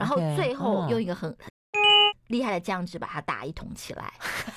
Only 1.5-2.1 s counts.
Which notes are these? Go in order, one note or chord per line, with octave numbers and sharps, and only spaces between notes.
G#4 D#7
F#7
F7